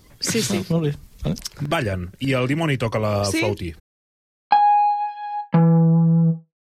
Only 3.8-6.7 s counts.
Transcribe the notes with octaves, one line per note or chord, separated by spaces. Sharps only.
G#5
E3